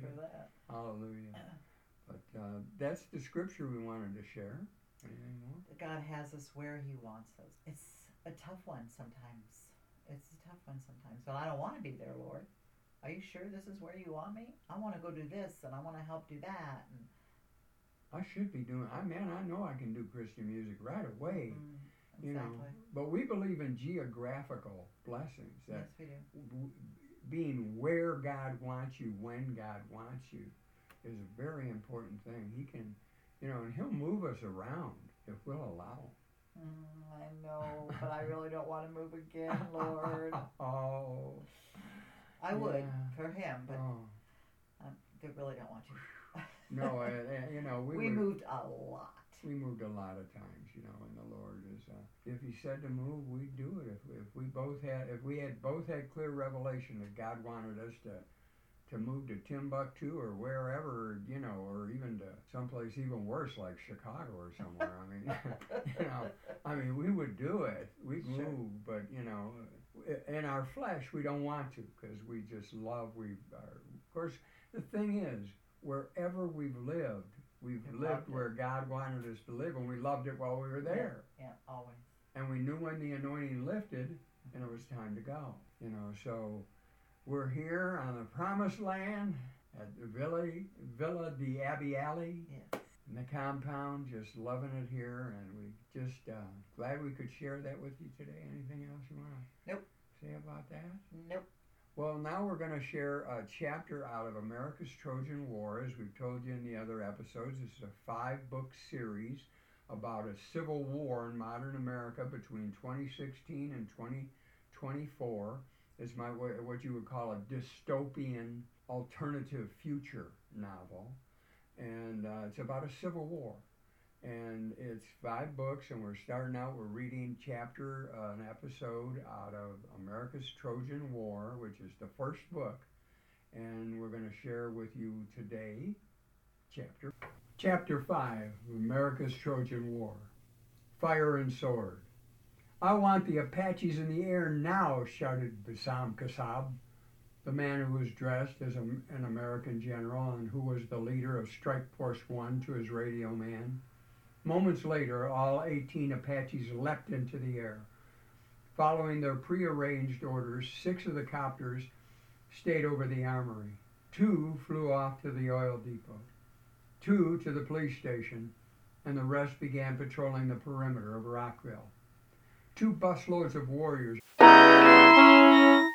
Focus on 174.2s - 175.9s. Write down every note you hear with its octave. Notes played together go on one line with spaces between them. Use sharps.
C#3 G3 B3 E4 D#5 A#5 G6
C6 E7
C#4
A#6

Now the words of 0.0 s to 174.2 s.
for that. Hallelujah. But uh, that's the scripture we wanted to share. Anything more? God has us where He wants us. It's a tough one sometimes. It's a tough one sometimes. But I don't want to be there, Lord. Are you sure this is where you want me? I want to go do this and I want to help do that. And I should be doing. I man, I know I can do Christian music right away. Mm, You exactly. know, but we believe in geographical blessings. That yes, we do. w- being where God wants you when God wants you is a very important thing. He can, you know, and He'll move us around if we'll allow. Mm, I know, but I really don't want to move again, Lord. oh, I would for Him, but oh. um, they really don't want to. no, uh, uh, you know, we, we were- moved a lot. We moved a lot of times, you know, and the Lord is. Uh, if He said to move, we'd do it. If if we both had, if we had both had clear revelation that God wanted us to, to move to Timbuktu or wherever, you know, or even to someplace even worse like Chicago or somewhere. I mean, you know, I mean, we would do it. We'd Sure. move, but you know, in our flesh, we don't want to because we just love. We are, of course, the thing is, wherever we've lived, we've lived loved it. where God wanted us to live, and we loved it while we were there. Yeah, always. And we knew when the anointing lifted, and it was time to go. You know, so we're here on the promised land at the Villa Villa di Abbiali Yes. In the compound, just loving it here, and we just uh, glad we could share that with you today. Anything else you want to Nope. say about that? Nope. Well, now we're going to share a chapter out of America's Trojan War. As we've told you in the other episodes, this is a five book series about a civil war in modern America between 2016 and 2024. It's my what you would call a dystopian alternative future novel, and uh, it's about a civil war. And it's five books, and we're starting out. We're reading chapter, uh, an episode out of America's Trojan War, which is the first book, and we're going to share with you today, chapter chapter five, America's Trojan War, Fire and Sword. I want the Apaches in the air now! shouted Bassam Kassab, the man who was dressed as a, an American general and who was the leader of Strike Force One, to his radio man. Moments later, all 18 Apaches leapt into the air. Following their prearranged orders, six of the copters stayed over the armory. Two flew off to the oil depot, two to the police station, and the rest began patrolling the perimeter of Rockville. Two busloads of warriors